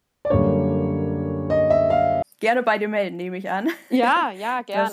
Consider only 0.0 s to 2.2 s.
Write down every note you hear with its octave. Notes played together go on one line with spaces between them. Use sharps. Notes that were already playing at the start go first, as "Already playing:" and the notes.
D5
F#2 D3 G3 A#3 D4 C#5
D#5
E5
F5